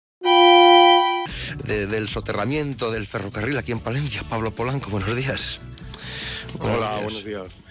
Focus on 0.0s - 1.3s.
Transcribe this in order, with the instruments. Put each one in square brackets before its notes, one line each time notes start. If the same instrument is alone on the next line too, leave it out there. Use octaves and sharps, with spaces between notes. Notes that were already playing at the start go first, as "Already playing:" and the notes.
[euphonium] F4 [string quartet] G5 B5